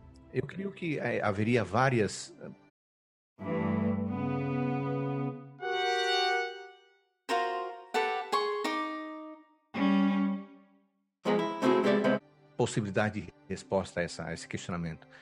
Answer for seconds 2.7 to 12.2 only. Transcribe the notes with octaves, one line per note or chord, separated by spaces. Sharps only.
G2 E3 A3
C#3 B3
F#4 G4 A#4 F#5
F4 F#4 A#4 C5
G4 A4 B4 F#5
G#4 C6 C#6
D#4 D6
G3 C#4
E2 F3 G#3 B3 G#4 A#5
E4
A3 C4 D#4 E4 F#4 G#4
G#3 B3 G4 A4 D5 E5
C#2 C3 G#3 B3 C5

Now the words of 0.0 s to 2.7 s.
eu creio que é, haveria várias